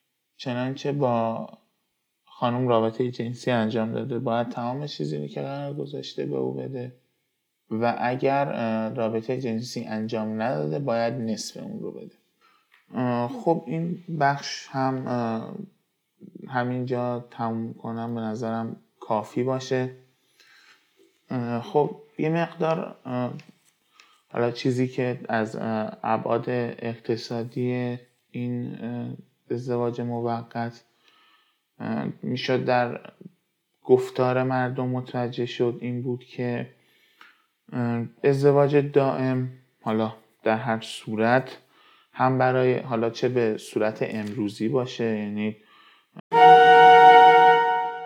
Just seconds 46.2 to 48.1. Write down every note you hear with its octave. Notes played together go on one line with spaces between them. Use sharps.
A#4 F#5